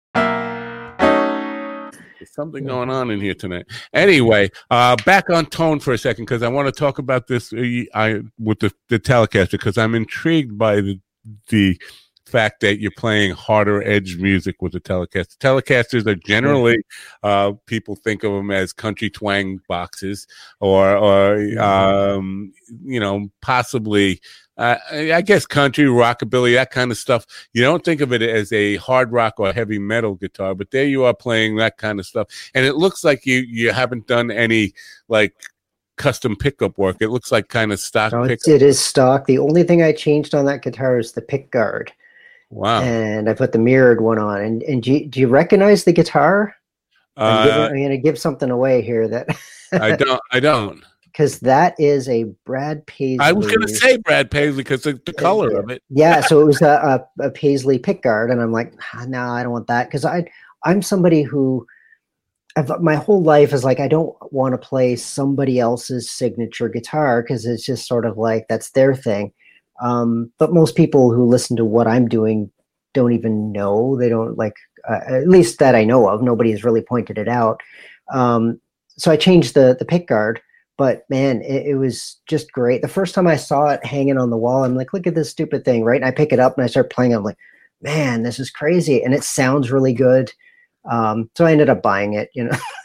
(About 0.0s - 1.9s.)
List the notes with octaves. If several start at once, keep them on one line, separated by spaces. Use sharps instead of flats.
B1 A#3 E5
F#3 A3 C#4 D#4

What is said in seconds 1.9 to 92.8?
something going on in here tonight. Anyway, uh, back on tone for a second because I want to talk about this uh, I with the, the Telecaster because I'm intrigued by the the fact that you're playing harder edge music with the Telecaster. Telecasters are generally uh, people think of them as country twang boxes or or um, you know possibly uh, I guess country, rockabilly, that kind of stuff. You don't think of it as a hard rock or heavy metal guitar, but there you are playing that kind of stuff, and it looks like you you haven't done any like custom pickup work. It looks like kind of stock No, it is stock. The only thing I changed on that guitar is the pick guard, Wow. and I put the mirrored one on. And and do you, do you recognize the guitar? I'm, giving- Uh, I'm going to give something away here that I don't. I don't. because that is a Brad Paisley. I was going to say Brad Paisley because the, the color of it. Yeah, so it was a, a, a Paisley pickguard, and I'm like, ah, no, I don't want that because I I'm somebody who. I've, my whole life is like I don't want to play somebody else's signature guitar because it's just sort of like that's their thing. Um, but most people who listen to what I'm doing don't even know. They don't like, uh, at least that I know of. Nobody has really pointed it out. Um, so I changed the the pick guard, but man, it, it, was just great. The first time I saw it hanging on the wall, I'm like, look at this stupid thing, right? And I pick it up and I start playing. I'm like, man, this is crazy, and it sounds really good. Um, so I ended up buying it, you know.